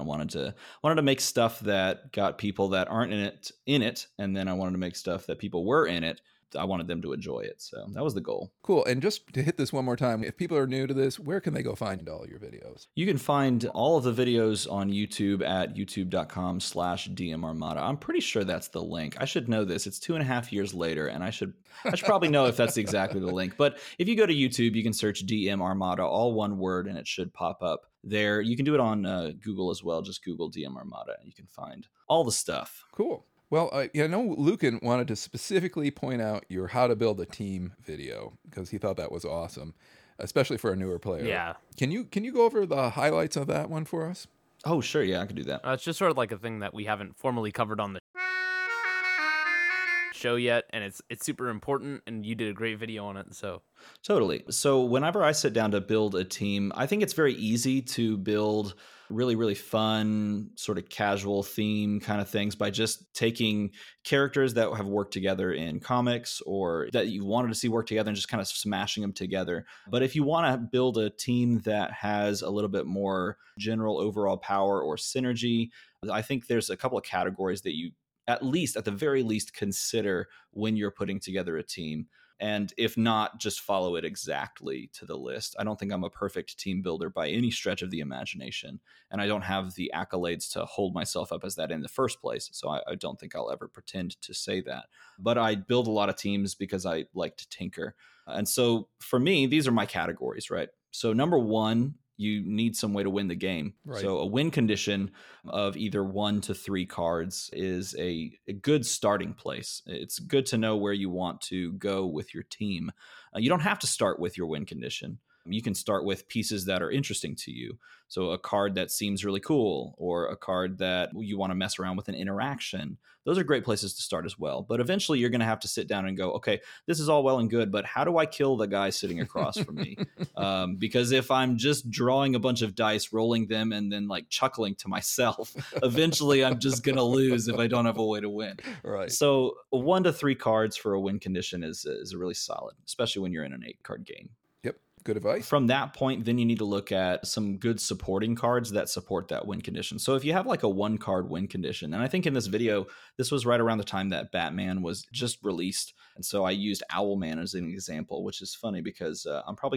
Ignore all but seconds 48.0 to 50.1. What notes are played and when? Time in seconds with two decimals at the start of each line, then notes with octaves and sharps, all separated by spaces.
48.17 F#4
48.68 A#4
48.85 F#4
49.03 F#4
49.19 D#4
49.45 F4
49.70 F#4
49.87 F4